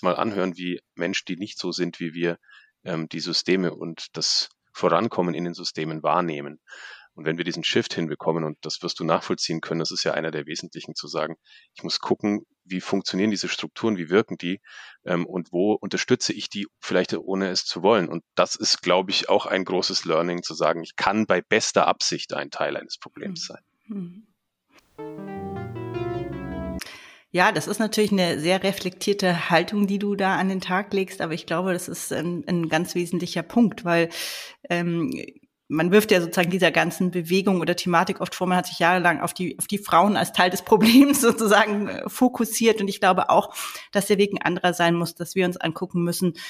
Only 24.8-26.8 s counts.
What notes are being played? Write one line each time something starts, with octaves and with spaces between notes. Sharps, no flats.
D#3 A4
G3
G4
F#2
A#2 F4
F#3 E4
C2 F4
C#3 F4
F#3 E4
D#2 E4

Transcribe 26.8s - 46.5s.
Ja, das ist natürlich eine sehr reflektierte Haltung, die du da an den Tag legst, aber ich glaube, das ist ein, ein ganz wesentlicher Punkt, weil ähm, man wirft ja sozusagen dieser ganzen Bewegung oder Thematik oft vor, man hat sich jahrelang auf die, auf die Frauen als Teil des Problems sozusagen äh, fokussiert. Und ich glaube auch, dass der Weg ein anderer sein muss, dass wir uns angucken müssen,